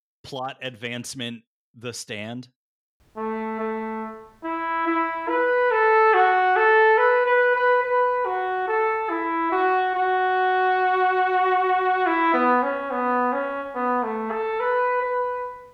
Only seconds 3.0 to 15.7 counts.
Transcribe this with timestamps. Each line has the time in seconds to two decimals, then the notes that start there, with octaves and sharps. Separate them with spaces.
3.17 A3
3.60 A3
4.44 E4
4.87 E4
5.29 B4
5.71 A4
6.14 F#4
6.56 A4
6.98 B4
7.26 B4
7.55 B4
7.84 B4
8.26 F#4
8.68 A4
9.10 E4
9.52 F#4
9.95 F#4
12.06 E4
12.34 B3
12.63 C#4
12.91 B3
13.33 C#4
13.75 B3
14.04 A3
14.32 A4
14.60 B4
15.03 B4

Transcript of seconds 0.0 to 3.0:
plot advancement. The stand